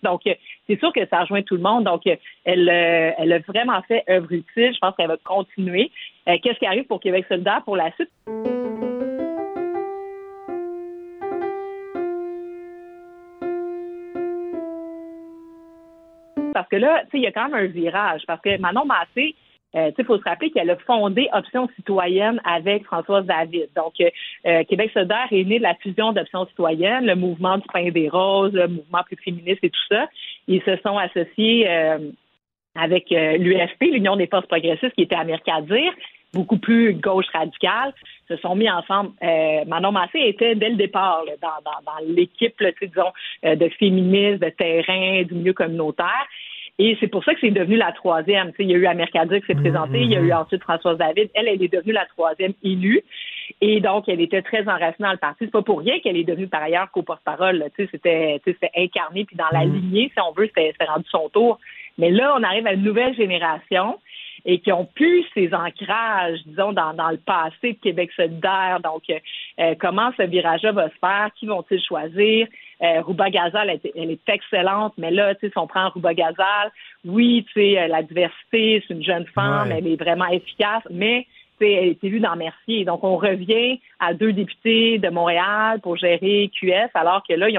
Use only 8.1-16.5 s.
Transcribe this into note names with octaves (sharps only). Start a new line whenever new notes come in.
A3
B3
A3
A3
B3
C4
E4
G4
F4
G4
F4
G4
F4
G4
F4
F4
F4
E4
D4